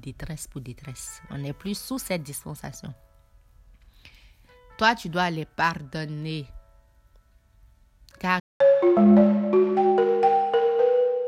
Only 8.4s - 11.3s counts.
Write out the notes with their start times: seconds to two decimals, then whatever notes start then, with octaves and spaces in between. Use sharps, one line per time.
8.60 C#5
8.82 F4
8.97 G#3
9.17 D5
9.53 F#4
9.77 G5
9.98 A#4
10.23 G5
10.54 A#4
10.79 B4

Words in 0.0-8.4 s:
détresse pour détresse. On n'est plus sous cette dispensation. Toi tu dois les pardonner. Car